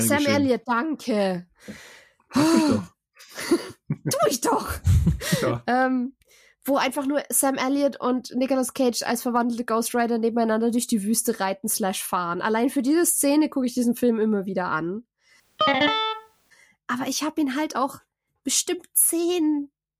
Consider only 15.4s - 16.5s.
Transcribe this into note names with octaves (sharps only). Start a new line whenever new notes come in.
D#5
C#4
C4
D4
A4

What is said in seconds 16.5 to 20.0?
Aber ich habe ihn halt auch bestimmt 10,